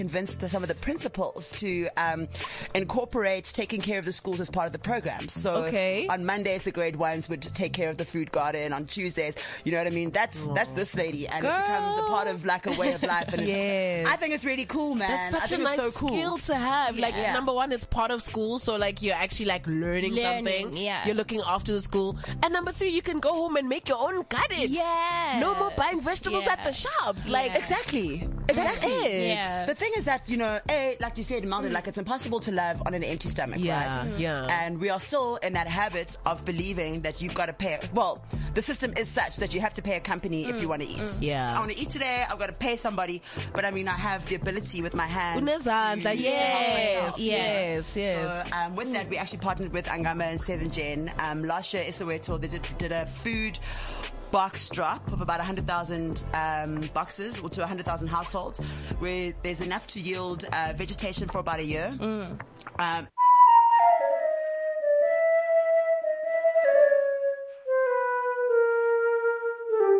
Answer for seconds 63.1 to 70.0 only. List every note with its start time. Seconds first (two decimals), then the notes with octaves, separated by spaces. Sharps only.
63.18 B5
63.33 B5
63.46 A#5
63.70 A#5
63.79 F5
63.91 E5
64.01 C#5
64.11 E5
64.20 D#5
64.81 D5
65.02 E5
66.03 D#5
66.24 E5
66.44 E5
66.55 E5
66.65 C#5
66.75 D5
66.84 C#5
67.66 C5
67.86 B4
68.48 A#4
69.70 A4
69.80 G4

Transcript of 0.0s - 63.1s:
convince the, some of the principals to um, incorporate taking care of the schools as part of the programs. So Okay. on Mondays, the grade ones would take care of the food garden. On Tuesdays, you know what I mean? That's that's this lady, and Girl. it becomes a part of like a way of life. And it's- Yes. I think it's really cool, man. That's I such a think nice it's so cool. skill to have. Like Yeah. number one, it's part of school, so like you're actually like learning, Learning, something. yeah. You're looking after the school. And number three, you can go home and make your own garden. yeah. No more buying vegetables Yeah. at the shops. Like Yeah. Exactly. That's Exactly. it. Yeah. The thing is that, you know, A, like you said, Emelda, like it's impossible to love on an empty stomach, Yeah, right? Mm-hmm. yeah. And we are still in that habit of believing that you've got to pay. Well, the system is such that you have to pay a company if you mm. want to eat. Mm. Yeah. I want to eat today, I've got to pay somebody, but I mean, I have the ability with my hands. Unezandla, to- to yes, yes, yes. So, um, with that, we actually partnered with Angama and Seven Gen. Um, last year, Isoweto, they did, did a food box drop of about 100,000 um, boxes or to 100,000 households where there's enough to yield uh, vegetation for about a year. Mm. Um,